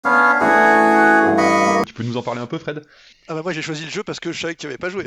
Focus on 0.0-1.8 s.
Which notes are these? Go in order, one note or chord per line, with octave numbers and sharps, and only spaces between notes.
B3 C#4 D4 F5
E3 A3 C#4 F#4 G#4
G2 F#5 C#6
D#5 F5 B5 C#6
A#3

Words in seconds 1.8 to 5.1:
Tu peux nous en parler un peu, Fred? Ah bah moi j'ai choisi le jeu parce que je que tu avais pas joué,